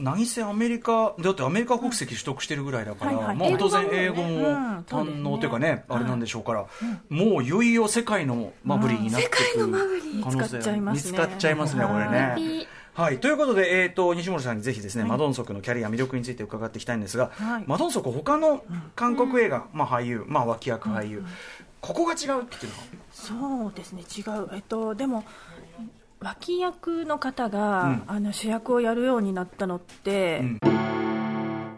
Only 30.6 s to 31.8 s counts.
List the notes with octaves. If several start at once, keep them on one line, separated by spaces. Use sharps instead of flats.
D2 A2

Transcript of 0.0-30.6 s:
何せアメリカ、だってアメリカ国籍取得してるぐらいだから、はいはい。まあ当然英語も堪能というかね、あれなんでしょうから、もういよいよ世界のマブリーになってくる世界のマブリ見つかっちゃいますね。見つかっちゃいますね、これはい。ね。はい。ということで、えっ、と、西森さんにぜひですね、マドンソクのキャリア、魅力について伺っていきたいんですが、はい。マドンソク他の韓国映画、まあ俳優、まあ脇役俳優、ここが違うっていうのは、そうですね違う。えっとでも脇役の方が、あの主役をやるようになったのって、うん。